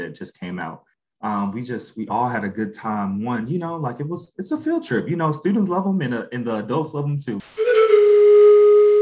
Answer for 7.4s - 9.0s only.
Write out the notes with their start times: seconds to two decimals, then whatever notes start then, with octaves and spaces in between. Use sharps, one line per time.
7.58 A4
7.65 B4
7.74 A4
7.89 G#4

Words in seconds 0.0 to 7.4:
that just came out. Um, we just we all had a good time. One, you know, like it was it's a field trip. You know, students love them and, uh, and the adults love them too.